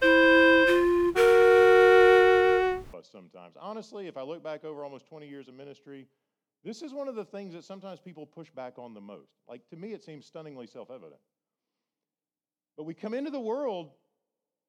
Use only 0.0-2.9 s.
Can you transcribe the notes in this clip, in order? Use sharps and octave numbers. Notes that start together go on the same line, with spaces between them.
E4 C5
F4
F#4 A#4